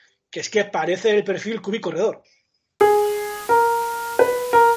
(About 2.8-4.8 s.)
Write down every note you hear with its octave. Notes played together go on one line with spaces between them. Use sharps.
G#4
A#4
B4
A#4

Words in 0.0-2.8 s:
que es que parece el perfil cubi corredor.